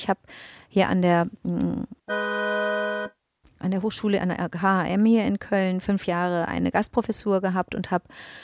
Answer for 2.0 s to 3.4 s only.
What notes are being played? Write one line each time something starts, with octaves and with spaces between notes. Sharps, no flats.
G#3 B4 D#5 G6